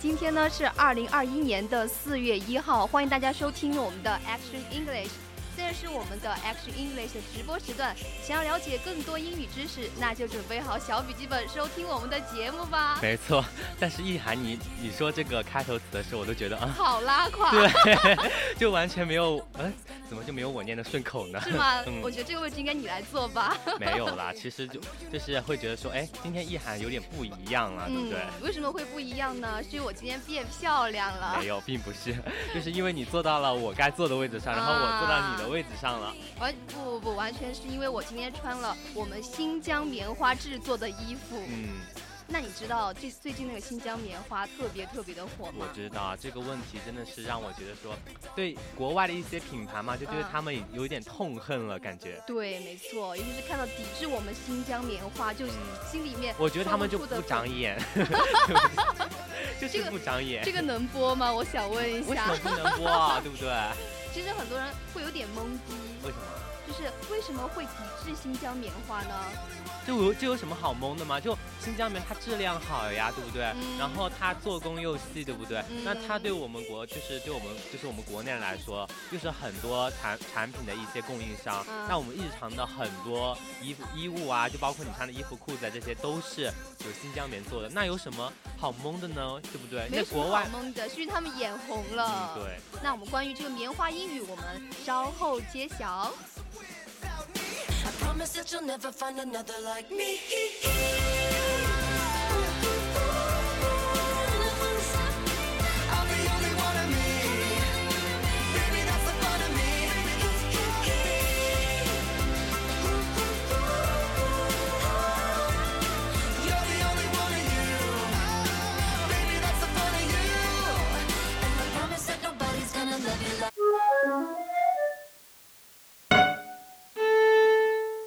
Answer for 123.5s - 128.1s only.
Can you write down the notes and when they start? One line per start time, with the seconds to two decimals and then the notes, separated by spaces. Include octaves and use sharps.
123.58 G#4
123.72 G#5
123.90 C#5
124.04 C#4
124.19 E4
124.35 F5
124.51 F5
124.62 F#5
124.76 D5
126.11 F#5
126.97 A4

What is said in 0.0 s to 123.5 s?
今天呢是二零二一年的四月一号，欢迎大家收听我们的 Action English。现在是我们的 Action English 的直播时段，想要了解更多英语知识，那就准备好小笔记本收听我们的节目吧。没错，但是意涵你你说这个开头词的时候，我都觉得啊，好拉垮，对，就完全没有，嗯，怎么就没有我念的顺口呢？是吗？我觉得这个位置应该你来做吧。没有啦，其实就就是会觉得说，哎，今天意涵有点不一样啊，对不对？为什么会不一样呢？是因为我今天变漂亮了。没有，并不是，就是因为你坐到了我该坐的位置上，然后我坐到你的位置上了。完不不不，完全是因为我今天穿了我们新疆棉花制作的衣服。嗯，那你知道最最近那个新疆棉花特别特别的火吗？我知道这个问题真的是让我觉得说，对国外的一些品牌嘛，就觉得他们有一点痛恨了，感觉。对，没错，尤其是看到抵制我们新疆棉花，就是心里面。我觉得他们就 不长眼，就是不长眼。这个能播吗？我想问一下。为什么不能播啊？对不对？其实很多人会有点懵逼，为什么？就是为什么会抵制新疆棉花呢？这有这有什么好懵的吗？就新疆棉它质量好呀，对不对？然后它做工又细，对不对？那它对我们国就是对我们就是我们国内来说，就是很多产产品的一些供应商。那我们日常的很多衣服衣物啊，就包括你穿的衣服裤子啊，这些都是有新疆棉做的。那有什么好蒙的呢？对不对？没国外蒙的，是因为他们眼红了。对。那我们关于这个棉花英语，我们稍后揭晓。promise that you'll never find another like me.